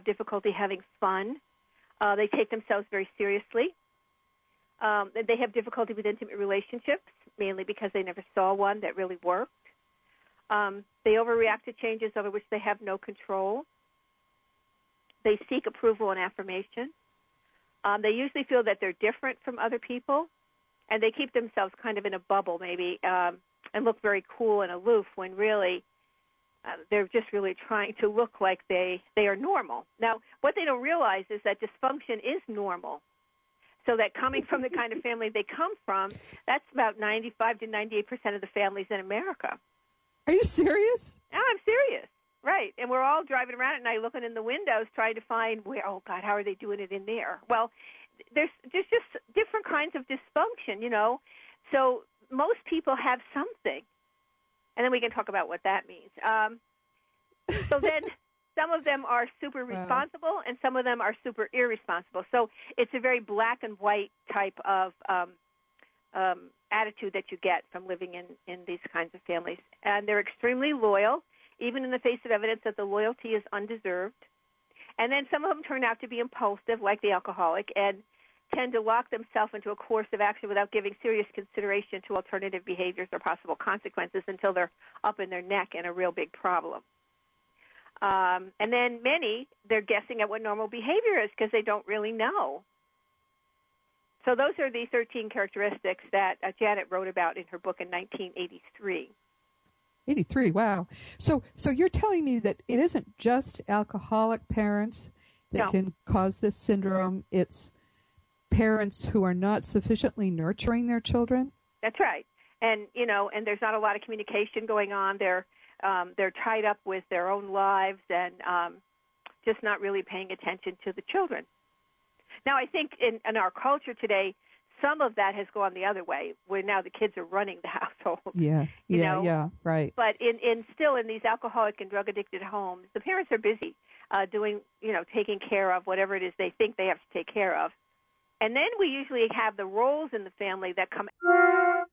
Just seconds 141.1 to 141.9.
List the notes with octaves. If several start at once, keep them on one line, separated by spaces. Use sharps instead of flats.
F4 F#4 F6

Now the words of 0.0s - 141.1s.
difficulty having fun. Uh, they take themselves very seriously. Um, they have difficulty with intimate relationships, mainly because they never saw one that really worked. Um, they overreact to changes over which they have no control. They seek approval and affirmation. Um, they usually feel that they're different from other people, and they keep themselves kind of in a bubble, maybe, um, and look very cool and aloof when really uh, they're just really trying to look like they they are normal. Now, what they don't realize is that dysfunction is normal. So that coming from the kind of family they come from, that's about 95 to 98 percent of the families in America. Are you serious? No, I'm serious. Right. And we're all driving around at night looking in the windows trying to find where, oh God, how are they doing it in there? Well, there's, there's just different kinds of dysfunction, you know. So most people have something. And then we can talk about what that means. Um, so then some of them are super Wow. responsible and some of them are super irresponsible. So it's a very black and white type of um, um, attitude that you get from living in, in these kinds of families. And they're extremely loyal, even in the face of evidence that the loyalty is undeserved. And then some of them turn out to be impulsive, like the alcoholic, and tend to lock themselves into a course of action without giving serious consideration to alternative behaviors or possible consequences until they're up in their neck in a real big problem. Um, and then many, they're guessing at what normal behavior is because they don't really know. So those are the 13 characteristics that uh, Janet wrote about in her book in 1983. 83. Wow. So so you're telling me that it isn't just alcoholic parents that No. can cause this syndrome. It's parents who are not sufficiently nurturing their children. That's right. And you know, and there's not a lot of communication going on. They're um, they're tied up with their own lives and um, just not really paying attention to the children. Now, I think in, in our culture today, some of that has gone the other way, where now the kids are running the household. Yeah. You yeah. know, yeah. Right. But in, in still in these alcoholic and drug addicted homes, the parents are busy uh, doing, you know, taking care of whatever it is they think they have to take care of. And then we usually have the roles in the family that come